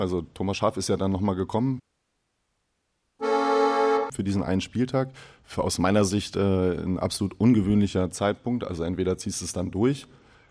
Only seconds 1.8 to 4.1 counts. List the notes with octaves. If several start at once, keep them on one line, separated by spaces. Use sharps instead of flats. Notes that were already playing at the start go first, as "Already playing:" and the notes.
A#3 C#4 A4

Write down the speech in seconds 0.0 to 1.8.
Also Thomas Schaaf ist ja dann nochmal gekommen